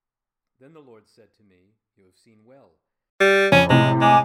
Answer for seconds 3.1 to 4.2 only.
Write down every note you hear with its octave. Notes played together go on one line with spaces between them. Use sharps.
G3
F2 C#4
A2 C3 G#3
G#3 G#5 D6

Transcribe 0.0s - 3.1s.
Then the Lord said to me, You have seen well,